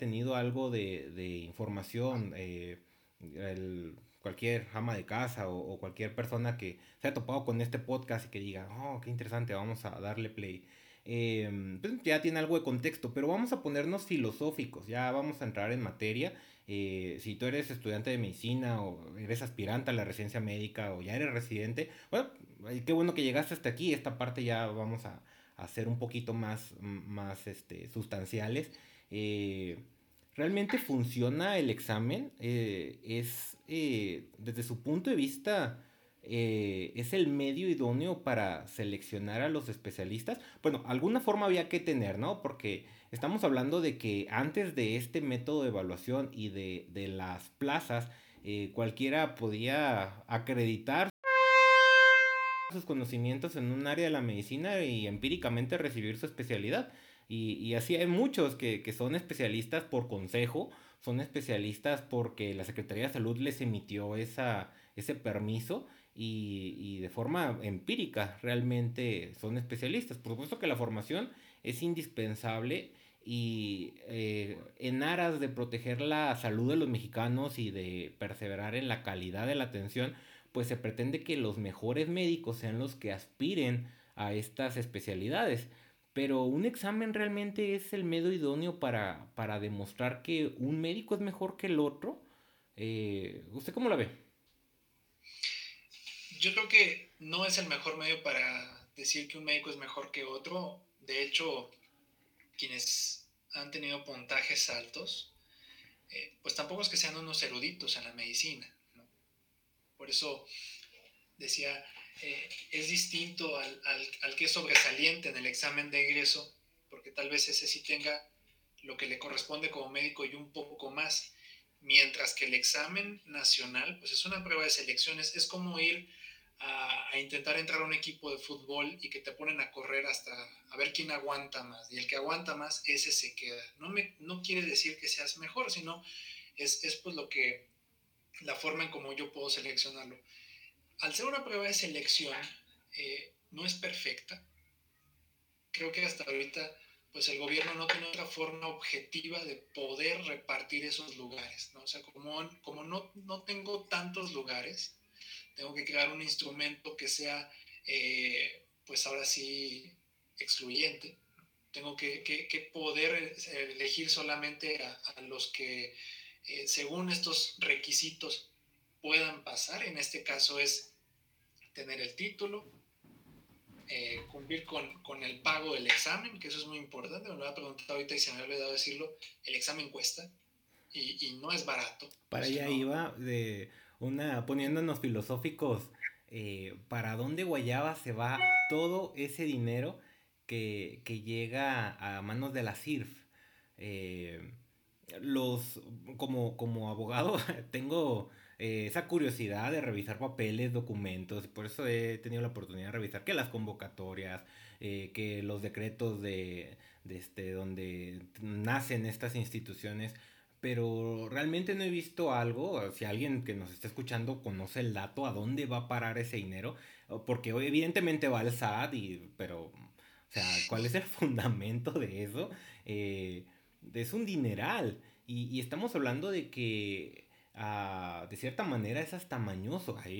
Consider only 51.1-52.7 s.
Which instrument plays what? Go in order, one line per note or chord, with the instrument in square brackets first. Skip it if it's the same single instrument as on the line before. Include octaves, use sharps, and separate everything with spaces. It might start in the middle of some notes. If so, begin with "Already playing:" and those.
[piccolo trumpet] C5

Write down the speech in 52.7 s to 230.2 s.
sus conocimientos en un área de la medicina y empíricamente recibir su especialidad. Y, y así hay muchos que, que son especialistas por consejo son especialistas porque la Secretaría de Salud les emitió esa, ese permiso y, de forma empírica realmente son especialistas. Por supuesto que la formación es indispensable y eh, en aras de proteger la salud de los mexicanos y de perseverar en la calidad de la atención, pues se pretende que los mejores médicos sean los que aspiren a estas especialidades. Pero un examen realmente es el medio idóneo para, para demostrar que un médico es mejor que el otro. Eh, ¿Usted cómo la ve? Yo creo que no es el mejor medio para decir que un médico es mejor que otro. De hecho, quienes han tenido puntajes altos, eh, pues tampoco es que sean unos eruditos en la medicina. Por eso decía, eh, es distinto al, que es sobresaliente en el examen de egreso, porque tal vez ese sí tenga lo que le corresponde como médico y un poco más, mientras que el examen nacional, pues es una prueba de selecciones, es como ir a, intentar entrar a un equipo de fútbol y que te ponen a correr hasta a ver quién aguanta más, y el que aguanta más, ese se queda. No, me, no quiere decir que seas mejor, sino es, es pues lo que, la forma en cómo yo puedo seleccionarlo al ser una prueba de selección, eh, no es perfecta. Creo que hasta ahorita, pues el gobierno no tiene otra forma objetiva de poder repartir esos lugares, ¿no? O sea, como, como no, no tengo tantos lugares, tengo que crear un instrumento que sea, eh, pues ahora sí, excluyente. Tengo que, poder elegir solamente a, los que, eh, según estos requisitos, puedan pasar. En este caso es tener el título, eh, cumplir con, el pago del examen, que eso es muy importante. Me lo ha preguntado ahorita y se me ha olvidado decirlo. El examen cuesta y, no es barato. Para allá iba de una poniéndonos filosóficos. Eh, ¿Para dónde Guayaba se va todo ese dinero que, llega a manos de la CIRF? Eh, los como, como abogado tengo eh, esa curiosidad de revisar papeles, documentos, por eso he tenido la oportunidad de revisar que las convocatorias, eh, que los decretos de, este, donde nacen estas instituciones, pero realmente no he visto algo, si alguien que nos está escuchando conoce el dato, a dónde va a parar ese dinero, porque evidentemente va al SAT, y, pero, o sea, ¿cuál es el fundamento de eso? Eh, es un dineral. Y, estamos hablando de que Ah, de cierta manera es hasta mañoso. Ahí